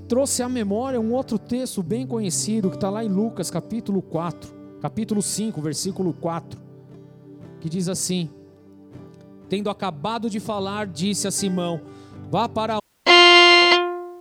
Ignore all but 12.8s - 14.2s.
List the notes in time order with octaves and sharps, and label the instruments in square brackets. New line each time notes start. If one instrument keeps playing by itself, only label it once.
[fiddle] F4